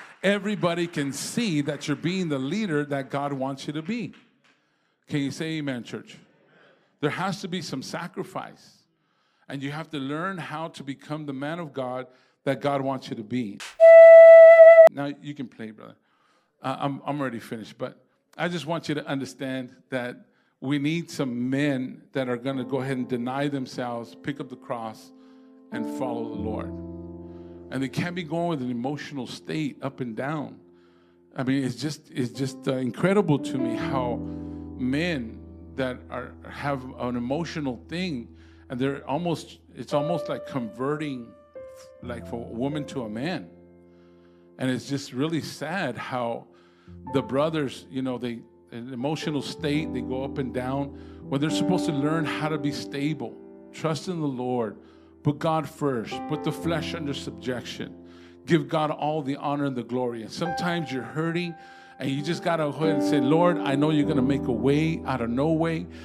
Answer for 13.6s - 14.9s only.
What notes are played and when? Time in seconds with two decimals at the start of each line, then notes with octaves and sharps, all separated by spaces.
13.81 E5